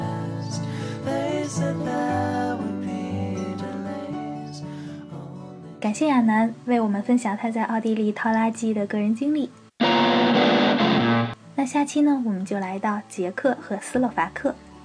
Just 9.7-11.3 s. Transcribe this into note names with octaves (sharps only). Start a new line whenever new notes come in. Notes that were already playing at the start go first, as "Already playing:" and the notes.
A#3 B3 F4 C#5 A#5
G#3 A#3 B3 D4 E4 F4
F#2 C#3 G#3 A3 F4
A#2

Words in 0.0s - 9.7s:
感谢亚楠为我们分享他在奥地利掏垃圾的个人经历。